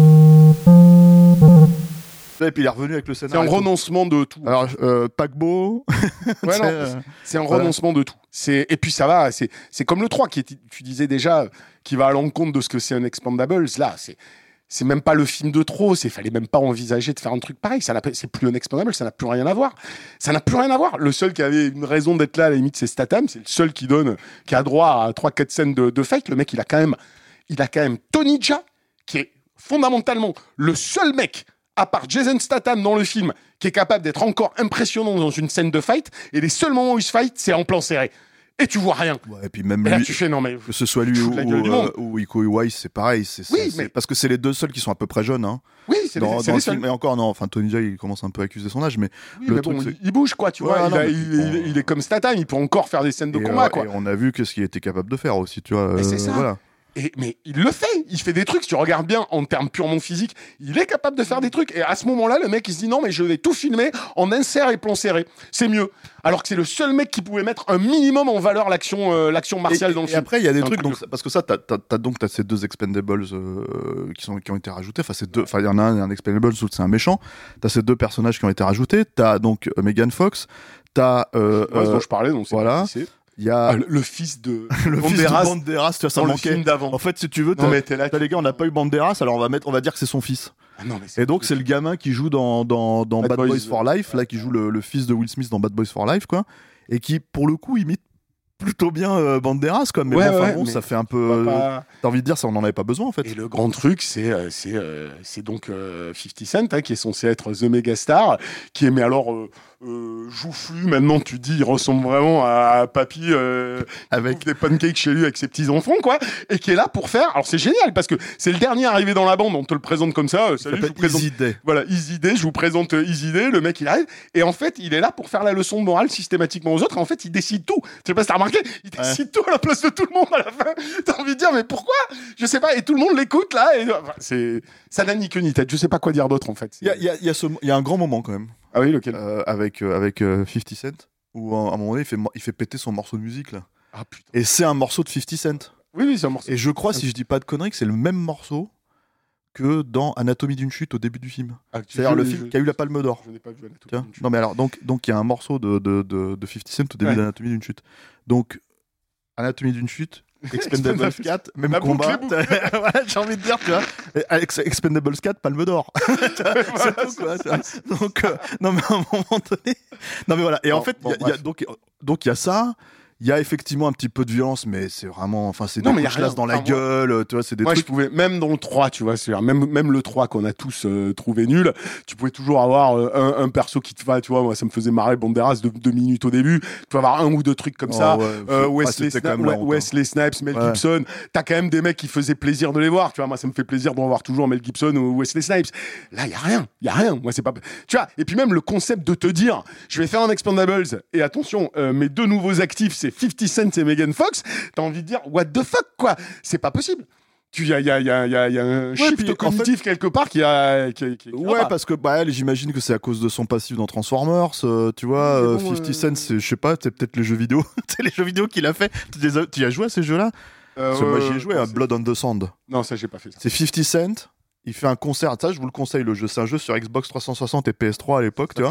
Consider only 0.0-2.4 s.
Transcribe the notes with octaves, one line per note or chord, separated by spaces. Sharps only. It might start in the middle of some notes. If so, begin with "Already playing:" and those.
Already playing: D#3
F3
D#3
F3
D#3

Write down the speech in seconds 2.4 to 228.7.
Et puis il est revenu avec le C'est scénario. un et tout. renoncement de tout. Alors, euh, paquebot. Ouais, c'est, non, euh, C'est un renoncement de tout. C'est et puis ça va. C'est c'est comme le 3 qui est, tu disais déjà qui va à l'encontre de ce que c'est un Expandables. Là, c'est c'est même pas le film de trop. C'est fallait même pas envisager de faire un truc pareil. Ça c'est plus un Expandable. Ça n'a plus rien à voir. Ça n'a plus rien à voir. Le seul qui avait une raison d'être là à la limite c'est Statham. C'est le seul qui donne qui a droit à trois quatre scènes de, de fight. Le mec il a quand même il a quand même Tony Jaa qui est fondamentalement le seul mec à part Jason Statham dans le film, qui est capable d'être encore impressionnant dans une scène de fight, et les seuls moments où il se fight, c'est en plan serré. Et tu vois rien. Ouais, et puis même Et là, lui, tu fais, non mais... que ce soit lui ou, euh, ou Iko Uwais, c'est pareil. C'est, Oui, mais- Parce que c'est les deux seuls qui sont à peu près jeunes. Hein. Oui, c'est Dans, les, dans les le seuls. film. Et encore, non, enfin, Tony Jaa, il commence un peu à accuser son âge, mais. Oui, le mais truc, bon, il, bouge, quoi, tu Ouais, vois. il, non, a- mais il- bon. il- il est comme Statham, il peut encore faire des scènes de et, combat, euh, quoi. et on a vu que ce qu'il était capable de faire aussi, tu vois. Mais c'est euh, ça. Voilà. Et, mais il le fait, il fait des trucs, si tu regardes bien en termes purement physiques, il est capable de faire des trucs. Et à ce moment-là, le mec, il se dit non, mais je vais tout filmer en insert et plan serré. C'est mieux. Alors que c'est le seul mec qui pouvait mettre un minimum en valeur l'action euh, l'action martiale et, dans le et film. après, il y a des trucs, donc, parce que ça, t'as, t'as, t'as donc t'as ces deux Expendables euh, qui sont qui ont été rajoutés. Enfin, c'est deux. Enfin, il y en a un, un Expendable, l'autre c'est un méchant. T'as ces deux personnages qui ont été rajoutés. T'as donc Megan Fox. T'as euh, Ouais, ce euh, dont je parlais, donc voilà. Il y a Ah, le, le fils de le fils Banderas de Banderas. Tu vois, ça dans le manquait. film d'avant. En fait, si tu veux, t'as, t'as les gars, on n'a pas eu Banderas, alors on va mettre, on va dire que c'est son fils. Ah, non, mais Et donc c'est le gamin qui joue dans dans, dans Bad Bad, Boys, Boys, for Life, là qui joue le, le fils de Will Smith dans Bad Boys for Life, quoi, et qui pour le coup imite plutôt bien euh, Banderas, quoi. Mais Ouais, bon, enfin, ouais, bon, mais ça fait un peu. pas- T'as envie de dire, ça on en avait pas besoin en fait. Et le grand truc, c'est euh, c'est euh, c'est donc euh, 50 Cent hein, qui est censé être the mega star, qui est mais alors euh, euh, joufflu. Maintenant, tu dis, il ressemble vraiment à Papy euh, Avec des pancakes chez lui avec ses petits enfants, quoi, et qui est là pour faire. Alors c'est génial parce que c'est le dernier arrivé dans la bande. On te le présente comme ça. euh, salut, je vous présente. Easy Day. Voilà, Easy Day, je vous présente euh, Easy Day, le mec il arrive, et en fait il est là pour faire la leçon de morale systématiquement aux autres, et en fait il décide tout. Je sais pas si t'as remarqué, il décide tout à la place de tout le monde à la fin. T'as envie de dire mais pourquoi? Je sais pas, et tout le monde l'écoute là, et enfin, c'est ça n'a ni queue ni tête, je sais pas quoi dire d'autre en fait. Il y a, il y, a, il y, a ce- il y a un grand moment quand même Ah oui, lequel? Euh, avec euh, avec euh, 50 Cent où à un moment donné il fait il fait péter son morceau de musique là. Ah putain. Et c'est un morceau de 50 Cent. Oui, oui, c'est un morceau. Et je crois si je dis pas de conneries que c'est le même morceau que dans Anatomie d'une chute au début du film. Ah, C'est-à-dire le je- film qui a eu la Palme d'Or. Je n'ai pas vu Anatomie d'une chute. Non mais alors donc donc il y a un morceau de de de, de 50 Cent au début Ouais. d'Anatomie d'une chute. Donc Anatomie d'une chute, Expendables Expendables 4, même La combat. Voilà, j'ai envie de dire tu vois. Alex- Expendables 4 Palme d'Or. Voilà, c'est tout, quoi. Donc euh, non mais à un moment donné. Non mais voilà et en Bon, fait bon, y a- y a, donc donc il y a ça. Il y a effectivement un petit peu de violence, mais c'est vraiment, enfin, c'est Non, des mais y a rien. dans la Enfin, gueule, tu vois, c'est des Moi, je trucs. pouvais, même dans le 3, tu vois, c'est-à-dire même, même le 3 qu'on a tous euh, trouvé nul, tu pouvais toujours avoir euh, un, un perso qui te va, tu vois, moi, ça me faisait marrer Banderas de deux minutes au début, tu peux avoir un ou deux trucs comme Oh, ça. ouais, Euh, Wesley, Sna- Ouais. Wesley Snipes, Mel Ouais. Gibson, t'as quand même des mecs qui faisaient plaisir de les voir, tu vois, moi ça me fait plaisir d'en voir toujours Mel Gibson ou Wesley Snipes. Là, y a rien, y a rien, moi c'est pas, tu vois, et puis même le concept de te dire, je vais faire un Expandables, et attention, euh, mes deux nouveaux actifs, c'est 50 Cent et Megan Fox, t'as envie de dire, what the fuck, quoi, c'est pas possible. Tu, y a, y a, y a, y a, un shift puis, en cognitif quelque part qui a, qui, qui- qui va Ouais, parce que bah, elle, j'imagine que c'est à cause de son passif dans Transformers. euh, tu vois, euh, bon, 50 euh, Cent, je sais pas, c'est peut-être les jeux vidéo. c'est les jeux vidéo qu'il a fait. Tu, as, tu y as joué à ces jeux-là? Euh, Moi, ouais, j'y ai joué ouais, à Blood on the Sand. Non, ça, j'ai pas fait ça. C'est 50 Cent. Il fait un concert. Ça, je vous le conseille, le jeu. C'est un jeu sur Xbox 360 et PS3 à l'époque, tu vois.